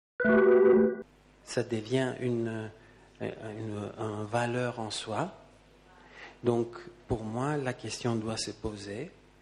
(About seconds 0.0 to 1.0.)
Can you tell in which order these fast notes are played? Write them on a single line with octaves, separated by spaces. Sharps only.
B4 A3 F#4 G4